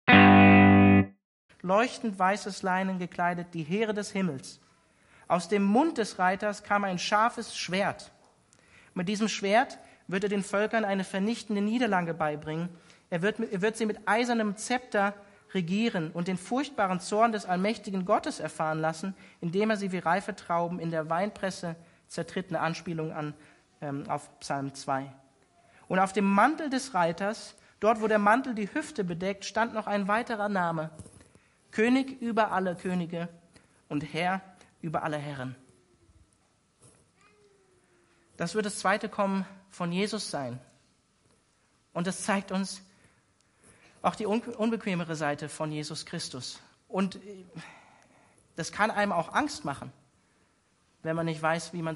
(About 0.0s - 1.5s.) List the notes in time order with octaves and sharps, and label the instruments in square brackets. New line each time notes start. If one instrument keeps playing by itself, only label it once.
[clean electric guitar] G2 B3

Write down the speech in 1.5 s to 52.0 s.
leuchtend weißes Leinen gekleidet die Heere des Himmels. Aus dem Mund des Reiters kam ein scharfes Schwert. Mit diesem Schwert wird er den Völkern eine vernichtende Niederlage beibringen. Er wird, er wird sie mit eisernem Zepter regieren und den furchtbaren Zorn des allmächtigen Gottes erfahren lassen, indem er sie wie reife Trauben in der Weinpresse zertritt, eine Anspielung an, ähm, auf Psalm 2. Und auf dem Mantel des Reiters, dort wo der Mantel die Hüfte bedeckt, stand noch ein weiterer Name. König über alle Könige und Herr über alle Herren. Das wird das zweite Kommen von Jesus sein. Und das zeigt uns auch die unbequemere Seite von Jesus Christus. Und äh, das kann einem auch Angst machen, wenn man nicht weiß, wie man